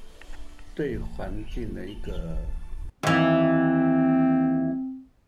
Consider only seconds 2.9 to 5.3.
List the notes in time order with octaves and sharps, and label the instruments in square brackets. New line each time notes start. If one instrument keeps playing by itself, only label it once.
[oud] D#2 E3 [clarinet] C4